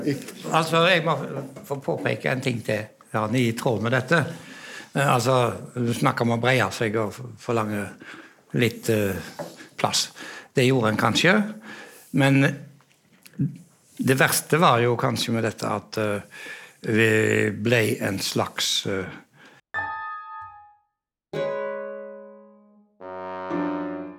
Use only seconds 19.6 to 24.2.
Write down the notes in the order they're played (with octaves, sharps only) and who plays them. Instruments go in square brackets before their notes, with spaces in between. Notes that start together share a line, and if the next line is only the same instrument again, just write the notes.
[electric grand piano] G#5 A5 D#6 A6
[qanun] G#3 B4 C#5
[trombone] F#2
[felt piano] F3 D4 D6